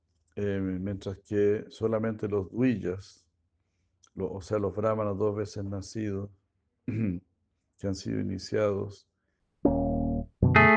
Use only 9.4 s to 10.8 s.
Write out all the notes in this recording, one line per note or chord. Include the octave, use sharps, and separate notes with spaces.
D#1 A#3 C#4
F#2 B2 D3
A3 G#4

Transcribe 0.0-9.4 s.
eh, mientras que solamente los duillas, o sea, los brahmanas dos veces nacidos, que han sido iniciados,